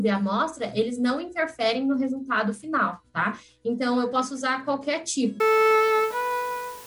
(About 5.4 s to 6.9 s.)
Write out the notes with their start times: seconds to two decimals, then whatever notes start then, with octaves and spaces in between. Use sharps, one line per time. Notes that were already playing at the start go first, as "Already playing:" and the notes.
Already playing: A4
6.13 B4